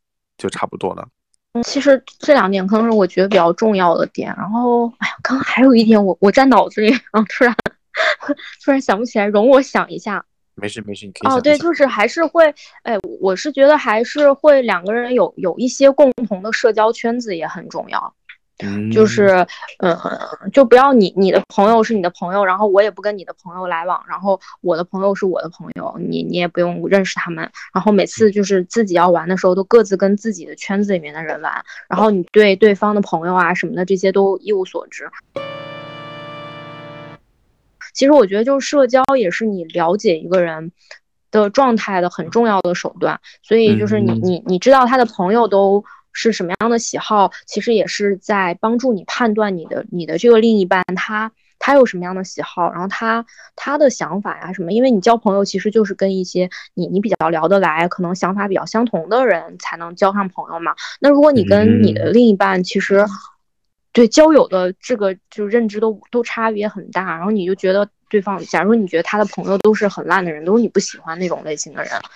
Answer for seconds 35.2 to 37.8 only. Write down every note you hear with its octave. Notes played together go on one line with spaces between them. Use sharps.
A#2 D3 E3 C#5 D5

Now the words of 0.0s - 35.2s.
就差不多了。嗯，其实这两点可能是我觉得比较重要的点。然后，哎呀，刚刚还有一点，我我在脑子里，然后突然。突然想不起来，容我想一下。没事没事，你可以哦，对，就是还是会，哎，我是觉得还是会两个人有有一些共同的社交圈子也很重要。就是，嗯，就不要你你的朋友是你的朋友，然后我也不跟你的朋友来往，然后我的朋友是我的朋友，你你也不用认识他们，然后每次就是自己要玩的时候，都各自跟自己的圈子里面的人玩，然后你对对方的朋友啊什么的这些都一无所知。